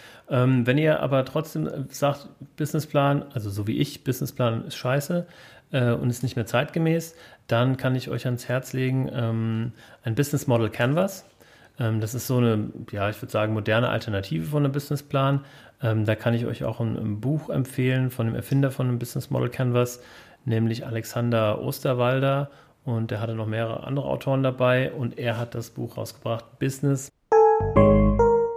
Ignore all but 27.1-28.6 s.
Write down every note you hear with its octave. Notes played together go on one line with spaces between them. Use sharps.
A4 G#5
G1
G#1 D#3 G#3 C#5 C6
A#4